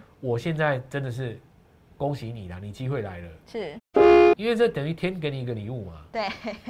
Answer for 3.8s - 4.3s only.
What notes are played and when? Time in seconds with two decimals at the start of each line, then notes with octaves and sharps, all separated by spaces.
3.96 F4 G#4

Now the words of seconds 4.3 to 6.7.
因为这等于天给你一个礼物嘛，对。